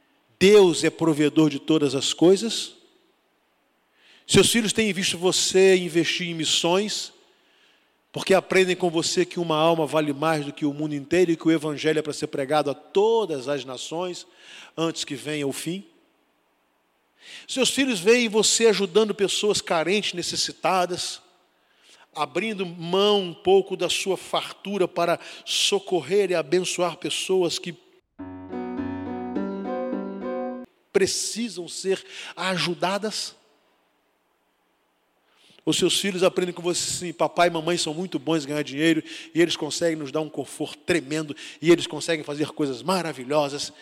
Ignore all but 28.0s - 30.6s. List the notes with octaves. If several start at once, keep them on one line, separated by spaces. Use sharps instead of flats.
F#2
F#3 B3
F#2
F#3 B3
G3
B3 F#4 C5
G3
B3 F#4 C5